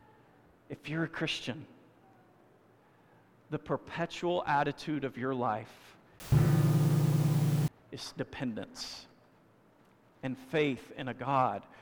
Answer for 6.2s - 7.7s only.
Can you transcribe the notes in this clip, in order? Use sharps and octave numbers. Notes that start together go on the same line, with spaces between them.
A#2 D3 E3 F3